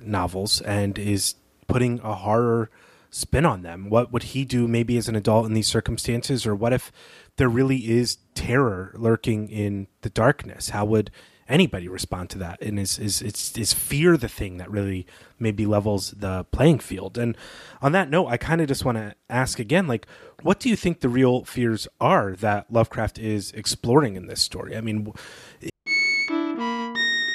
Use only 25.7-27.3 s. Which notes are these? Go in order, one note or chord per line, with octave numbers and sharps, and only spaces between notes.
C#7
D4 E4
A#3 B5
A#6